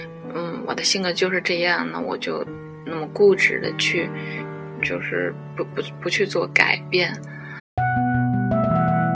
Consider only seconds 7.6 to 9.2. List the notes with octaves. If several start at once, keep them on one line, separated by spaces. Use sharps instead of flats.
B2 F#5
B3
B2
G3
A3 E5
E5
E3
F#5
E3 F#5